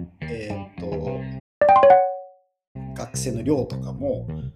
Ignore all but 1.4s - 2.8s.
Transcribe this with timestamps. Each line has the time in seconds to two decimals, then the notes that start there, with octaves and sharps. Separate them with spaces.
1.61 D5
1.69 G5
1.76 C6
1.83 C#5
1.90 F#5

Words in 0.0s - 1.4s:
えーと、